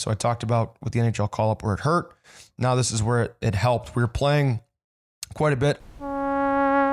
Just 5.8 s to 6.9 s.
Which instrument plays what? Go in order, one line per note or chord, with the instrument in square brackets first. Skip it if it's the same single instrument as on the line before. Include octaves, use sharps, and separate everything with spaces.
[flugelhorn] C#4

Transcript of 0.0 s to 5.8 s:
So I talked about with the NHL call up where it hurt now this is where it, it helped. We were playing quite a bit.